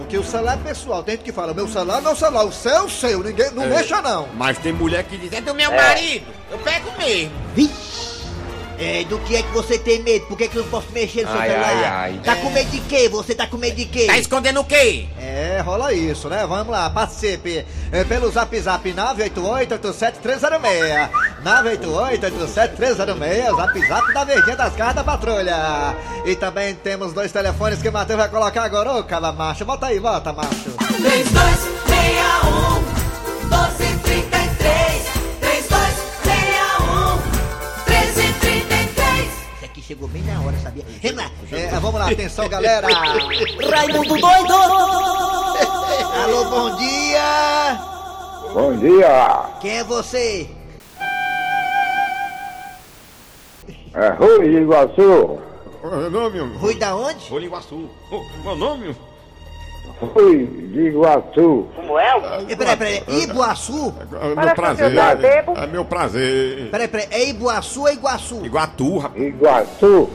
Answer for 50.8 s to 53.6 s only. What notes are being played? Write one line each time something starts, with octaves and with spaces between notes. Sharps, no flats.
F#5 G5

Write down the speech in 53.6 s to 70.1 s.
é Rui de Iguaçu. Meu nome, Rui da onde? Rui Iguaçu. Ô, Meu nome? Rui de Iguaçu. É, peraí, peraí, Ibuaçu? É meu prazer. É meu prazer. Peraí, peraí, é Ibuaçu ou Iguaçu? Iguatu, rapaz. Iguaçu.